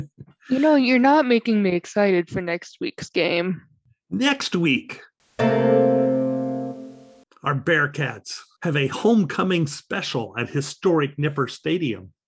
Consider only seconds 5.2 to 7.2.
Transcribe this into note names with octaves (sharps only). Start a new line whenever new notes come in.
C3 A3 A#3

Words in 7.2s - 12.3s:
our Bearcats have a homecoming special at historic Nippert Stadium